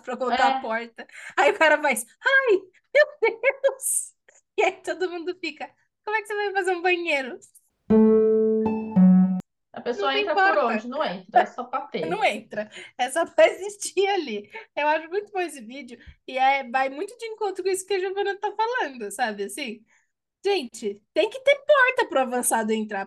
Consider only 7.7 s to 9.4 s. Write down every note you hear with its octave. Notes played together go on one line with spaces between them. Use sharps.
A3
A5
F#3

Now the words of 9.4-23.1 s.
A pessoa Não entra por onde? Não entra, é só pra ter. Não entra. É só pra existir ali. Eu acho muito bom esse vídeo. E é, vai muito de encontro com isso que a Giovana tá falando, sabe? Assim, gente, tem que ter porta pro avançado entrar.